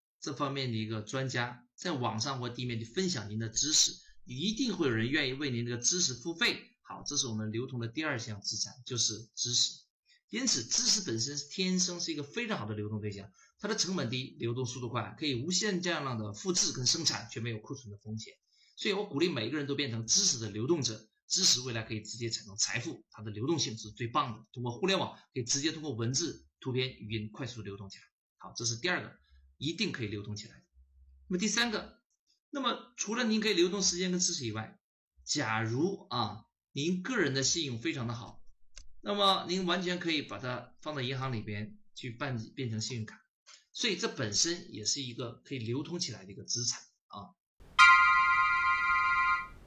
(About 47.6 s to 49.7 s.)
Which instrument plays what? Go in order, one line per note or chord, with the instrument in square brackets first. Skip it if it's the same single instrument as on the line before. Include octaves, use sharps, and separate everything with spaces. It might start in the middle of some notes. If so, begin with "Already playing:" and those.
[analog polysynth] C6 D#6 F6 B6 C7 D7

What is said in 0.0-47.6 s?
这方面的一个专家，在网上或地面去分享您的知识，一定会有人愿意为您这个知识付费。好，这是我们流通的第二项资产，就是知识。因此，知识本身天生是一个非常好的流动对象，它的成本低，流动速度快，可以无限这样的复制跟生产，却没有库存的风险。所以我鼓励每一个人都变成知识的流动者，知识未来可以直接产生财富，它的流动性是最棒的。通过互联网，可以直接通过文字、图片、语音快速流动起来。好，这是第二个，一定可以流通起来。那么第三个，那么除了您可以流动时间跟知识以外，假如啊。您个人的信用非常的好，那么您完全可以把它放到银行里边去办变成信用卡，所以这本身也是一个可以流通起来的一个资产啊。